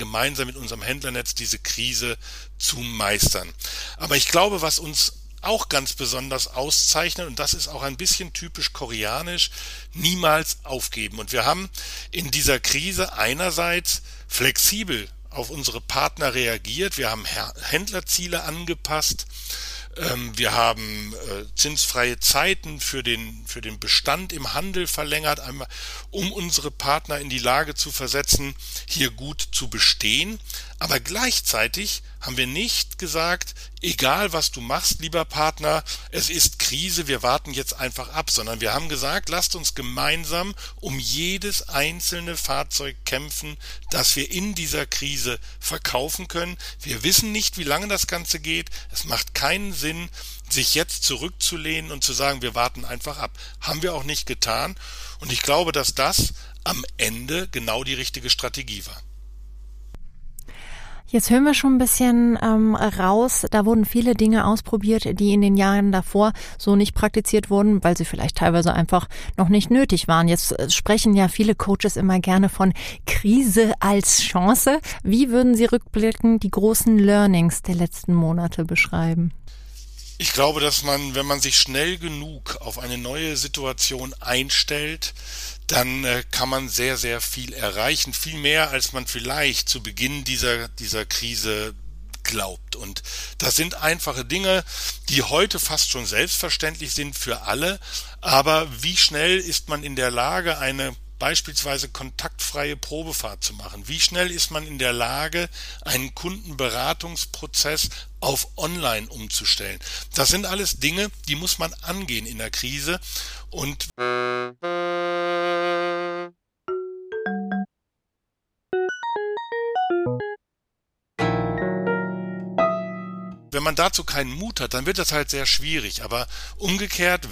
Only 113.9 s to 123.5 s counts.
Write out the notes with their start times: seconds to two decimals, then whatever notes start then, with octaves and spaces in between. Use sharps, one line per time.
113.99 B2
114.64 F3
116.68 F#4
117.12 A4
117.26 G3
117.52 G3
118.73 F#4
118.89 F#6
119.03 A#5
119.16 G#4
119.37 A#5
119.52 A#4
119.75 F#5
119.90 F4
120.06 B2
120.20 G#4
121.19 A#1 A#2 D#3 E4 B6
121.58 F#3 A#6
121.87 A#4
122.58 E5 D#6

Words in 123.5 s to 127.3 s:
wenn man dazu keinen Mut hat, dann wird das halt sehr schwierig. Aber umgekehrt,